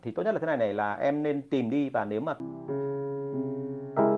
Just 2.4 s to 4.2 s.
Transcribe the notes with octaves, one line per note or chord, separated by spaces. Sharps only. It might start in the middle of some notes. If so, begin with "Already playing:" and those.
Already playing: C3 E3 G3
C#3
C3
C#3 G#3 E4 G4 A#4 E5